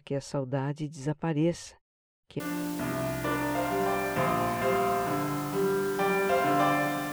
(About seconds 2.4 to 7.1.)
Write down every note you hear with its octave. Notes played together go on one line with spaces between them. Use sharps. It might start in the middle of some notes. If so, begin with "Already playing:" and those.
Already playing: F3 D4
C2
D4 A#4 D5
C5 F5
G3
D5 G5
A#1 C5 F5
G3 C5 F5
D3
G3
G3 D5 G5
C5 F5
D3
D5 G5